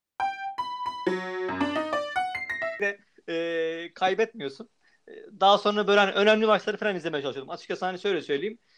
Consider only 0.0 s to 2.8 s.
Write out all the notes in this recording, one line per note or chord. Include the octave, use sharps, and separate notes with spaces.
G5
B5
B5
F#3
F#2
D4
D#4
D5
F#5
C7
A#6
E5